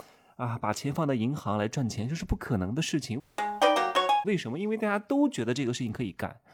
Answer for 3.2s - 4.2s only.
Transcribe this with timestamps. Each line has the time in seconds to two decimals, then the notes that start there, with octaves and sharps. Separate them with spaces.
3.38 G#3
3.62 D#4 B4 D5 G5
3.76 F#3 A#3 G4
3.95 F#3 C#5
4.09 G#5